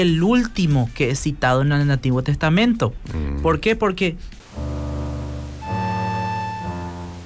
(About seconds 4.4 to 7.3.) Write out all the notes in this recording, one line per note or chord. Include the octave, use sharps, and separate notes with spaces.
D2 B2
F#2 A2 A5
F2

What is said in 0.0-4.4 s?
el último que es citado en el Antiguo Testamento. Mm, ¿Por qué? Porque